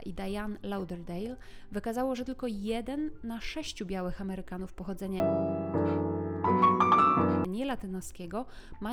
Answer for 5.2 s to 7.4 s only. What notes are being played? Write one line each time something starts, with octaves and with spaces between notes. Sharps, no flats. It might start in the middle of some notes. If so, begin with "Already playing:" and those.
Already playing: F#2 C#3 E3 G3 E5
F#2 E3 A3 D4
G2 F#3 B3 B5
C#6
D6
D6
E6
F#2 E3 B3 D4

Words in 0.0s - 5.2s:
i Diane Lauderdale wykazało, że tylko jeden na sześciu białych Amerykanów pochodzenia